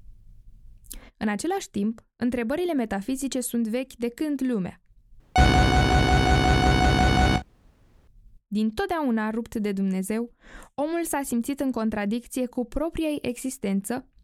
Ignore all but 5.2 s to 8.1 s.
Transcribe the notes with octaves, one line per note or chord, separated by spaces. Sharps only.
G1 C2 F#5